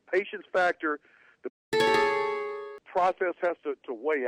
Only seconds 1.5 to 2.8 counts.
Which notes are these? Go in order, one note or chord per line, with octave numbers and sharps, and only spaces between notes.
A4
C#5
G4
G#4